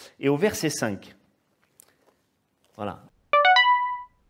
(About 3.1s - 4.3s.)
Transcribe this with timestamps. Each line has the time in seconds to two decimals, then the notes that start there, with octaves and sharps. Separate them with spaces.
3.33 D5
3.45 F#5
3.56 B5